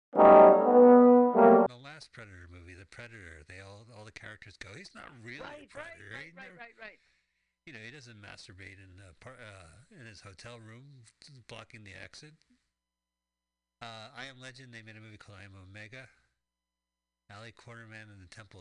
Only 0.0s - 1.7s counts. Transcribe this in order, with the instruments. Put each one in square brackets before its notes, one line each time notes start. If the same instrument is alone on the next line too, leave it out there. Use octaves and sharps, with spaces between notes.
[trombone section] F#3 G3 A3 B3 C#4 D#4
B3
F#3 G3 A3 A#3